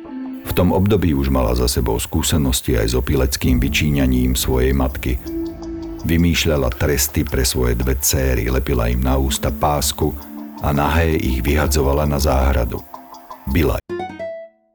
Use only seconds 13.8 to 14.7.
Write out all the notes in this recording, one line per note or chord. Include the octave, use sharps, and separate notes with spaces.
F4
F#5
D#4
E5